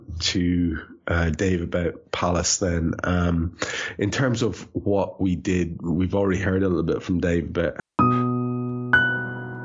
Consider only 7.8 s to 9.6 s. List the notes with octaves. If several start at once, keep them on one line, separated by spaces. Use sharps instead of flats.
B2 D#6
F#6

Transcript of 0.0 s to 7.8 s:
to uh, Dave about Palace then. Um, in terms of what we did, we've already heard a little bit from Dave about